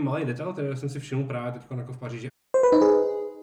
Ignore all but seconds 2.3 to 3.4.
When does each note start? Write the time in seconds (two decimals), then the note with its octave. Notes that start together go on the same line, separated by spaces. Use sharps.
2.54 C5
2.63 B4
2.72 D#4
2.81 G#4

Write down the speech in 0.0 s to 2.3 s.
malý detail, který jsem si všiml právě teď jako v Paříži